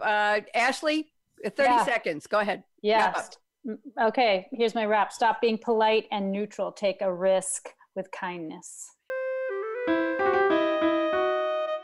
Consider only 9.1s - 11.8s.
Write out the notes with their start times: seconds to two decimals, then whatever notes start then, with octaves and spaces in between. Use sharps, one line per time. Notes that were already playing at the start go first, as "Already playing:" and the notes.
Already playing: C5
9.50 G4
9.62 A4
9.75 B4
9.87 E4 C5
10.19 G4
10.26 F#4
10.33 G4
10.50 E4 D#5
10.82 E4
11.13 F#4
11.67 D#5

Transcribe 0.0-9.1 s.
Uh, Ashley, 30 yeah. seconds. Go ahead. Yes. Okay, here's my wrap. Stop being polite and neutral. Take a risk with kindness.